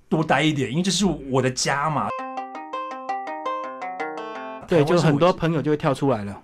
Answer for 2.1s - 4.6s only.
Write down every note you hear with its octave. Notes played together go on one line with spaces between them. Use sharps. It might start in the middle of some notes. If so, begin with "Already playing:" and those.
Already playing: C5
C4
G4
D#4
C5
C4
G4
D#4
C5
C3
F#3
D#3
A3
C3